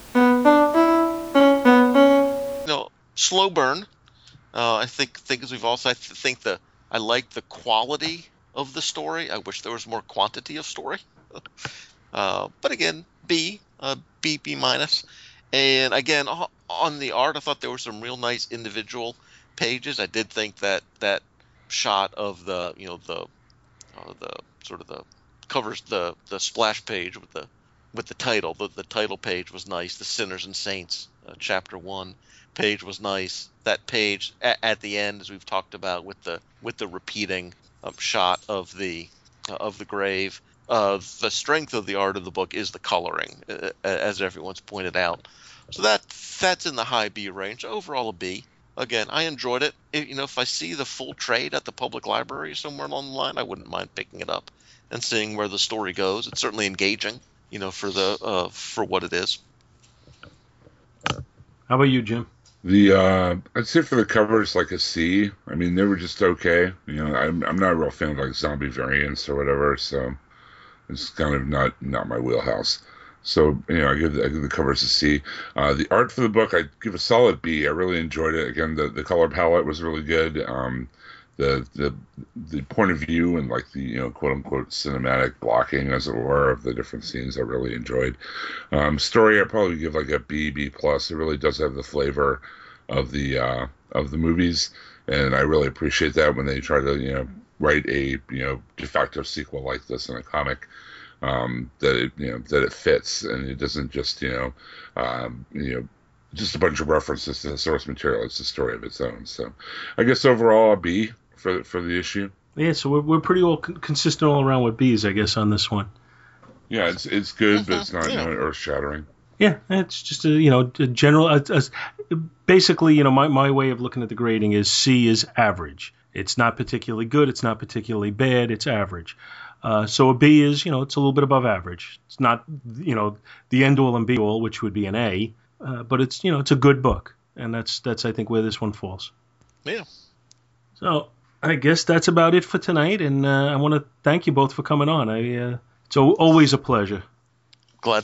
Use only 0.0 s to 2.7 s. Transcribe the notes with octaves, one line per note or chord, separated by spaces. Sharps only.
B3
D4
E4
C#4
B3
C#4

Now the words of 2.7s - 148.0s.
know, slow burn. Uh, I think think as we've also I th- think the I like the quality of the story. I wish there was more quantity of story. Uh, but again, B, uh, B, B minus. And again, on the art, I thought there were some real nice individual pages. I did think that that shot of the, you know, the uh, the sort of the covers the the splash page with the with the title. The the title page was nice. The Sinners and Saints, uh, chapter one page was nice. That page at, at the end, as we've talked about, with the with the repeating um, shot of the uh, of the grave. Uh, the strength of the art of the book is the coloring, uh, as everyone's pointed out. So that that's in the high B range. Overall, a B. Again, I enjoyed it. If, you know, if I see the full trade at the public library somewhere along the line, I wouldn't mind picking it up and seeing where the story goes. It's certainly engaging, you know, for the uh, for what it is. How about you, Jim? The uh, I'd say for the cover, it's like a C. I mean, they were just okay. You know, I'm I'm not a real fan of like zombie variants or whatever, so it's kind of not not my wheelhouse. So you know, I give the, I give the covers a C. Uh, the art for the book, I give a solid B. I really enjoyed it. Again, the the color palette was really good. Um, the the the point of view and like the you know quote unquote cinematic blocking as it were of the different scenes I really enjoyed. Um, story I probably give like a B B plus. It really does have the flavor of the uh, of the movies, and I really appreciate that when they try to you know write a you know de facto sequel like this in a comic. Um, that it, you know that it fits and it doesn't just you know um, you know just a bunch of references to the source material. It's a story of its own. So, I guess overall a B for for the issue. Yeah, so we're, we're pretty all con- consistent all around with B's, I guess, on this one. Yeah, it's it's good, but it's not Yeah. you know, earth shattering. Yeah, it's just a you know a general. A, a- basically, you know, my, my way of looking at the grading is C is average. It's not particularly good. It's not particularly bad. It's average. Uh, so a B is you know it's a little bit above average. It's not you know the end all and be all, which would be an A, uh, but it's you know it's a good book, and that's that's I think where this one falls. Yeah. So I guess that's about it for tonight, and uh, I want to thank you both for coming on. I uh, it's al- always a pleasure. Glad